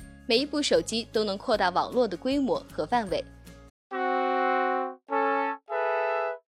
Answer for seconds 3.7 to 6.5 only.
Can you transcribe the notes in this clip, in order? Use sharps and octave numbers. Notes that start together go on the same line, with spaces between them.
C4 F#4
C#4 A4
G#4 A4 B4 E5